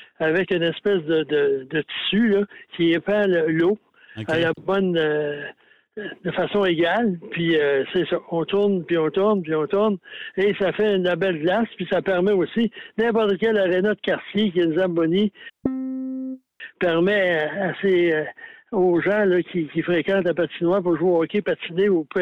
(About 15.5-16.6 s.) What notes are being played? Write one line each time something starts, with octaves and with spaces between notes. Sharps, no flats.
C4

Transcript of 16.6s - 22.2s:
permet à, à ces euh, aux gens là, qui, qui fréquentent la patinoire pour jouer au hockey, patiner ou peu